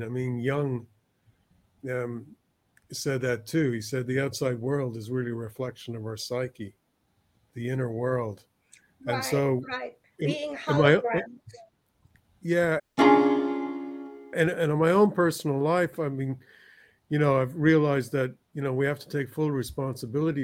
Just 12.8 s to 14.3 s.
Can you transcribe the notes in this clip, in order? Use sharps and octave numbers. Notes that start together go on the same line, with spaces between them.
C#4 D4 F4 G#4 A#5